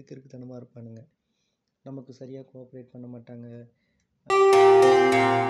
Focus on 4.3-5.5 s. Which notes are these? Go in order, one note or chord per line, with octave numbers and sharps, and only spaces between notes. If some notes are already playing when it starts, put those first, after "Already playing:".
Already playing: G4
A#2
C4
A#2